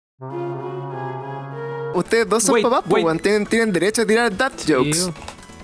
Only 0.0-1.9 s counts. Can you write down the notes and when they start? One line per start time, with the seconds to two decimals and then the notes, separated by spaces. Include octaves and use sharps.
0.21 C3
0.31 C#3 F4
0.54 C3
0.62 C#3 F#4
0.92 C3 G#4
1.23 C#3 G#4
1.53 A#4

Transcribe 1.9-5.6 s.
ustedes dos son Wait, papás, pues, wait. tienen, tienen derecho a tirar dad jokes.